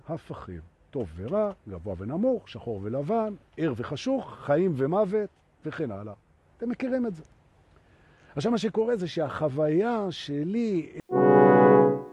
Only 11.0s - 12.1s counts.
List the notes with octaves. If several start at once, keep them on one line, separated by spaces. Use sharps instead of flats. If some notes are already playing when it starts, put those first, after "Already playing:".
B1 C#3 G3 F#4 G#4 B4